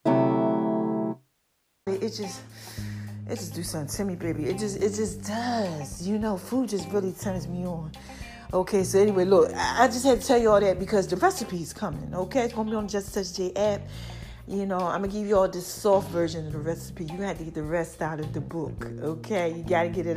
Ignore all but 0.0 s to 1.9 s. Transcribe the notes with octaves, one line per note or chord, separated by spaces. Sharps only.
D2 C3 F#3 A3 E4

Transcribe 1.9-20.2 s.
it, it just it just do something to me, baby. It just it just does. You know, food just really turns me on. Okay, so anyway, look, I just had to tell you all that because the recipe is coming. Okay, it's gonna be on Just Touch J app. You know, I'm gonna give you all this soft version of the recipe. You have to get the rest out of the book. Okay, you gotta get it